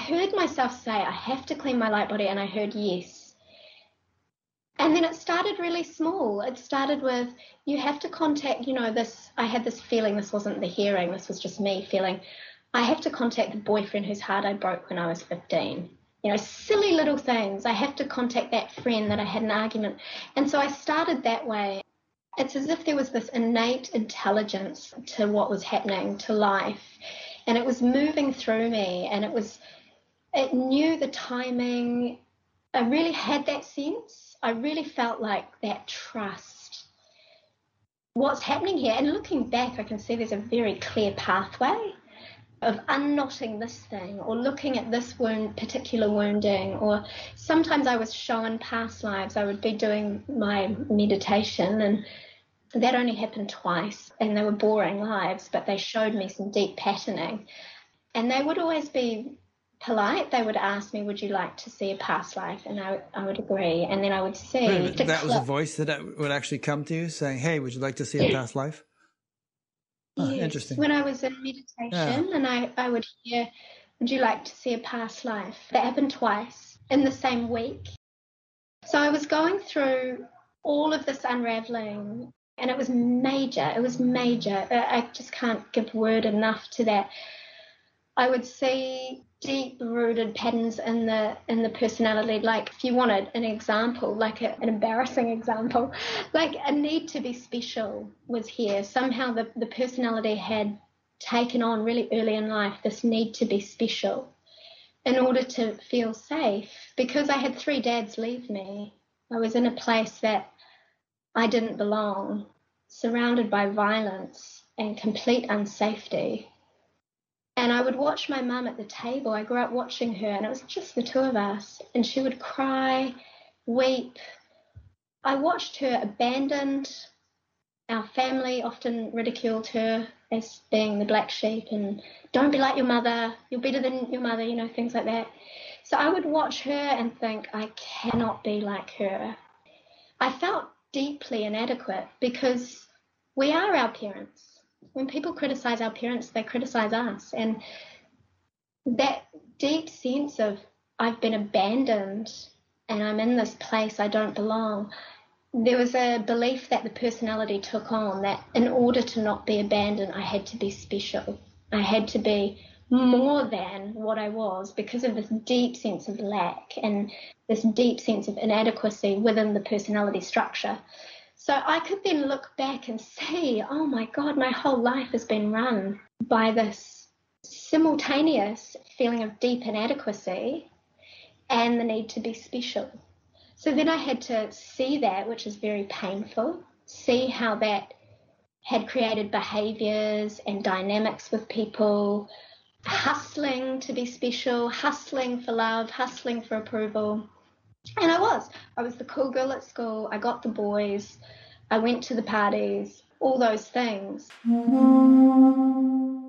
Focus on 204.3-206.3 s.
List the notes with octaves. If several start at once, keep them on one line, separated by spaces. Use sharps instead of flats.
A#3
C4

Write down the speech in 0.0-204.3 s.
heard myself say, I have to clean my light body, and I heard yes. And then it started really small. It started with, you have to contact, you know, this. I had this feeling, this wasn't the hearing, this was just me feeling, I have to contact the boyfriend whose heart I broke when I was 15. You know, silly little things. I have to contact that friend that I had an argument. And so I started that way. It's as if there was this innate intelligence to what was happening to life. And it was moving through me and it was, it knew the timing. I really had that sense. I really felt like that trust. What's happening here? And looking back, I can see there's a very clear pathway of unknotting this thing or looking at this wound, particular wounding, or sometimes I was shown past lives. I would be doing my meditation, and that only happened twice, and they were boring lives, but they showed me some deep patterning. And they would always be polite. They would ask me, "Would you like to see a past life?" And I, I would agree, and then I would see. Wait, that was a voice that would actually come to you saying, "Hey, would you like to see a past life?" Oh, yes, interesting. When I was in meditation yeah. and I, I would hear, Would you like to see a past life? That happened twice in the same week. So I was going through all of this unraveling and it was major. It was major. I just can't give word enough to that. I would see deep rooted patterns in the in the personality like if you wanted an example like a, an embarrassing example like a need to be special was here somehow the, the personality had taken on really early in life this need to be special in order to feel safe because I had three dads leave me. I was in a place that I didn't belong, surrounded by violence and complete unsafety. And I would watch my mum at the table. I grew up watching her, and it was just the two of us. And she would cry, weep. I watched her abandoned. Our family often ridiculed her as being the black sheep and don't be like your mother, you're better than your mother, you know, things like that. So I would watch her and think, I cannot be like her. I felt deeply inadequate because we are our parents. When people criticize our parents, they criticize us. And that deep sense of I've been abandoned and I'm in this place I don't belong there was a belief that the personality took on that in order to not be abandoned, I had to be special. I had to be more than what I was because of this deep sense of lack and this deep sense of inadequacy within the personality structure. So I could then look back and see, oh my God, my whole life has been run by this simultaneous feeling of deep inadequacy and the need to be special. So then I had to see that, which is very painful, see how that had created behaviors and dynamics with people, hustling to be special, hustling for love, hustling for approval. And I was. I was the cool girl at school. I got the boys. I went to the parties, all those things,